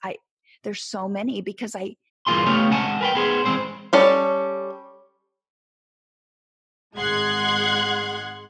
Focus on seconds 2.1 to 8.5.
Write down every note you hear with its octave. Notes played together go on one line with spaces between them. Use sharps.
G2 E3 A#3 F4 G#4 C6
C#3 A3 B3 G4 C#5 F5
G#3 F#5 G#5 A5
A#4 B4 G5
B3 G#4 C5
E3 F3 G#3 C4 C5
G3 C#4 A4
G#1 G#3 F#5 C6 F#6 G#6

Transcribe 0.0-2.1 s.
I, there's so many because I,